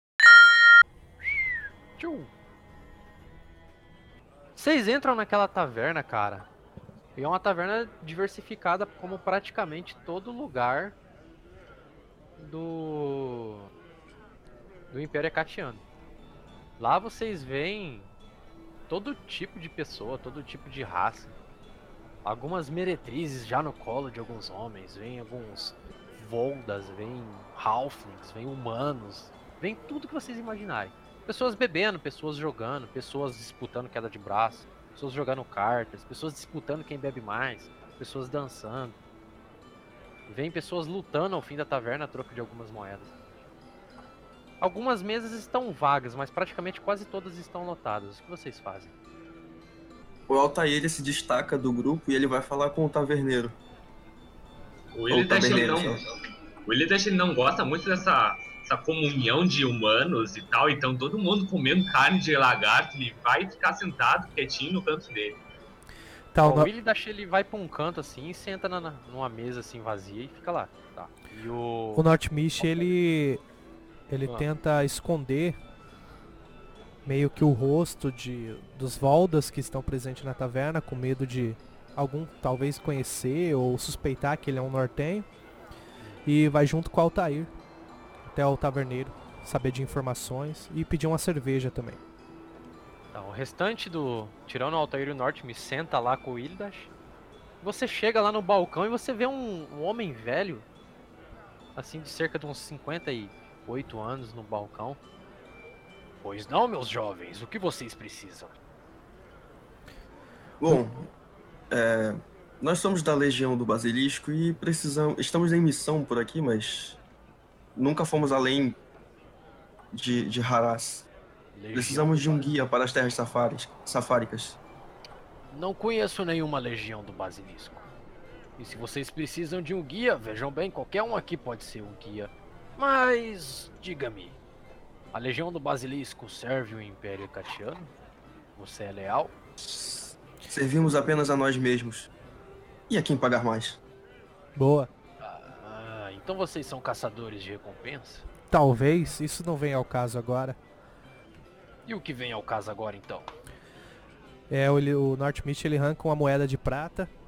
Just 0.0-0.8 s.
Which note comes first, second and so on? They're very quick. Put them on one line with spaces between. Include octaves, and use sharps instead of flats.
A6 A#6 F6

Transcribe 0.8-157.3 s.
Tchum. Vocês entram naquela taverna, cara. E é uma taverna diversificada como praticamente todo lugar do do Império Ecatiano. Lá vocês veem todo tipo de pessoa, todo tipo de raça. Algumas meretrizes já no colo de alguns homens, vem alguns Voldas, vem Halflings, vem humanos, vem tudo que vocês imaginarem. Pessoas bebendo, pessoas jogando, pessoas disputando queda de braço, pessoas jogando cartas, pessoas disputando quem bebe mais, pessoas dançando. Vem pessoas lutando ao fim da taverna a troco de algumas moedas. Algumas mesas estão vagas, mas praticamente quase todas estão lotadas. O que vocês fazem? O Altair ele se destaca do grupo e ele vai falar com o taverneiro. O taberneiro, não, o não gosta muito dessa essa comunhão de humanos e tal, então todo mundo comendo carne de lagarto, ele vai ficar sentado quietinho no canto dele. Tá, o no- o Willy Dash ele vai pra um canto assim e senta na, numa mesa assim vazia e fica lá. Tá. E o. O Northmist, ele ele Ah. tenta esconder meio que o rosto de dos Voldas que estão presentes na taverna, com medo de algum talvez conhecer ou suspeitar que ele é um nortenho. E vai junto com o Altair até o taverneiro, saber de informações e pedir uma cerveja também. Tá, o restante do. Tirando o Altair e o Norte, me senta lá com o Ildash. Você chega lá no balcão e você vê um, um homem velho, assim de cerca de uns 58 anos no balcão. Pois não, meus jovens, o que vocês precisam? Bom, é, nós somos da Legião do Basilisco e precisamos. Estamos em missão por aqui, mas nunca fomos além de, de Haras. Precisamos de um guia para as terras safaris, safáricas. Não conheço nenhuma legião do basilisco. E se vocês precisam de um guia, vejam bem, qualquer um aqui pode ser um guia. Mas, diga-me, a legião do basilisco serve o Império Catiano? Você é leal? Servimos apenas a nós mesmos. E a quem pagar mais? Boa. Ah, então vocês são caçadores de recompensa? Talvez isso não venha ao caso agora. E o que vem ao caso agora então? É, o, o ele arranca uma moeda de prata,